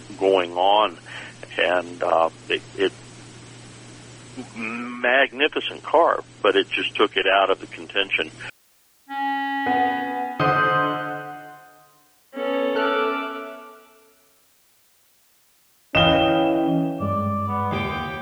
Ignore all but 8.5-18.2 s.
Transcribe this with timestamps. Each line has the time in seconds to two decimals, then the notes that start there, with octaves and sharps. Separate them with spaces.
9.09 C#4
9.66 B3
10.39 D3 C5 D#5 F#5
12.35 B3 C#4 A4
12.75 A4 E5 D6 F6 F#6
15.95 E3 C#4 D#5 F5 G5 E7 G7
17.00 G2 G#3 D5
17.48 B3
17.71 D#2 G4 G5 D6